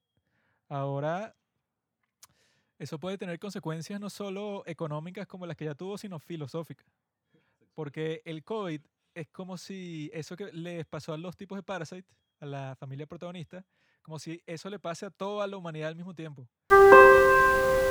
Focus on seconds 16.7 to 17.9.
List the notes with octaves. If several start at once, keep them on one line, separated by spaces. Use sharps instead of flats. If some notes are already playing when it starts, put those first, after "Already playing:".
Already playing: G4
C5